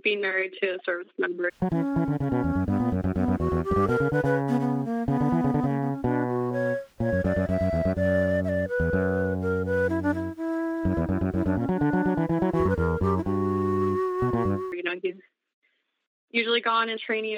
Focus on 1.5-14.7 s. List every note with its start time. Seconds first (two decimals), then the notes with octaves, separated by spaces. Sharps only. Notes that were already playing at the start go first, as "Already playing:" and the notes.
1.62 F#3
1.71 E3 C#4
1.96 E3
2.08 D3
2.20 C#3 D4
2.24 C#4
2.32 B2
2.44 E2
2.55 F#2
2.67 G2 B3
2.80 A#2
2.92 F#2
3.04 F#2
3.16 F#2 B3
3.28 F#2
3.39 E2 F#4
3.52 E2
3.64 G4
3.71 F#2
3.76 G2
3.88 B2 A#4
4.00 C#3
4.12 D3 B4
4.24 C#3 B4
4.48 B3
4.60 B3
4.85 A#3
5.08 C#3 B3
5.21 D3
5.32 E3
5.44 C#3
5.54 D3
5.64 C#3 A#3
5.81 B3
5.92 C#4
6.04 B2 D4
6.28 F#4
6.53 C#5
7.00 A#2 C#5
7.13 F#2
7.24 F#2 D5
7.36 F#2
7.49 F#2 E5
7.61 F#2
7.73 E2
7.85 F#2
7.97 F#2 D5
8.44 E5
8.49 D5
8.69 B4
8.80 E2
8.93 F#2
9.42 A#4
9.65 B4
9.89 E4
10.03 D4
10.15 E4
10.37 E4
10.85 F#2
10.97 E2
11.09 F#2
11.21 F#2
11.34 F#2 E4
11.46 F#2 D4
11.57 A#2 C#4
11.69 F#3
11.73 D4
11.81 D3
11.93 F#3
12.06 F#3
12.17 E3
12.29 E3 E4
12.42 F#3
12.53 E3 F#4
12.60 E2
12.65 F#2
12.70 B4
12.77 E2 A#4
13.01 F#2 G4
13.17 E4
13.25 G2 F#4
14.22 B2
14.33 A#2
14.45 G2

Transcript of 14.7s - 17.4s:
you know he's usually gone in training